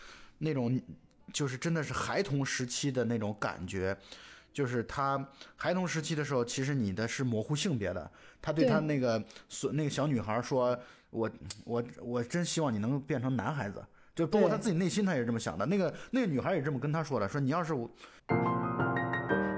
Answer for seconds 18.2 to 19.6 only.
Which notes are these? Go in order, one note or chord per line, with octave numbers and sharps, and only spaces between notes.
C2 A#2 F3 A#3 C7
C6
D#6
C2 A#2 F3 A#3 F6
A#6
A#6
D#2 D#3 G3 G6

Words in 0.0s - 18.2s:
那种，就是真的是孩童时期的那种感觉。就是他孩童时期的时候，其实你的是模糊性别的。他对他那个所那个小女孩说：“我我我真希望你能变成男孩子。”就包括他自己内心，他也是这么想的。那个那个女孩也这么跟他说的，说你要是我，